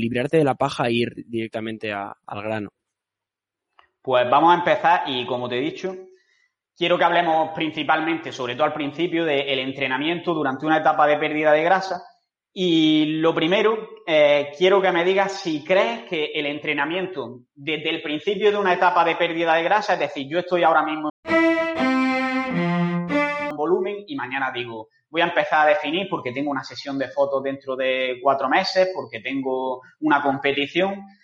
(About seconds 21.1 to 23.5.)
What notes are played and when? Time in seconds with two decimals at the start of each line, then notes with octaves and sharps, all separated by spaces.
21.27 E4
21.77 C4
22.54 F3
23.10 D4